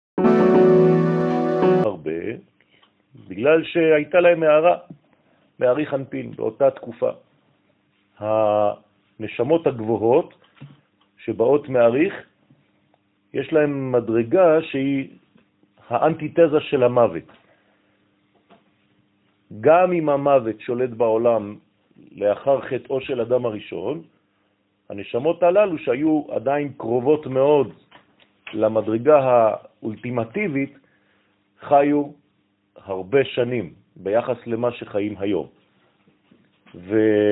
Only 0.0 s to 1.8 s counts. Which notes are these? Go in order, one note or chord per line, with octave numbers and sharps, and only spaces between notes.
F#3
E3 A3 B3 F#4 D5
F#3
F#3
F#3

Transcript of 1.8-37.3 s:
הרבה? בגלל שהייתה להם הערה, מערי חנפין, באותה תקופה. הנשמות הגבוהות שבאות מעריך, יש להם מדרגה שהיא האנטיתזה של המוות. גם אם המוות שולט בעולם לאחר חטאו של אדם הראשון, הנשמות הללו שהיו עדיין קרובות מאוד למדרגה האולטימטיבית, חיו הרבה שנים ביחס למה שחיים היום.